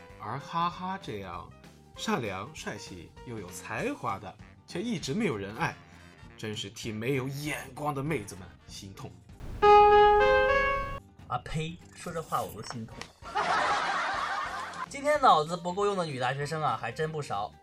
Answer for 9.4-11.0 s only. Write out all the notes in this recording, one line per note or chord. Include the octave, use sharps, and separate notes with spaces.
G#4
G#4
C5
C#5